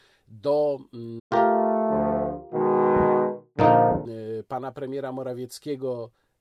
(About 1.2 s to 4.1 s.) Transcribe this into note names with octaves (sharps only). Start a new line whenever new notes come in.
A3 F4 G4 A#4
D2 D3 F3
B2 D#3 G#3 F#4
A#1 A#2 D3 F3 A#3 D#4